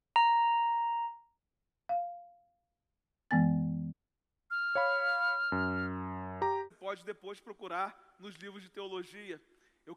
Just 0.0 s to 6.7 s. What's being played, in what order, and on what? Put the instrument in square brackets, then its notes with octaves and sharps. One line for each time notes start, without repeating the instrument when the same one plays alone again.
[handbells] A#5
[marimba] F5
F#2 E3 G#3 B3 G#5 A6
[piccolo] F6
[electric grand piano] C#5 F5 B5
F#2
G4 A#5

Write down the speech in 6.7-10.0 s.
pode depois procurar nos livros de teologia eu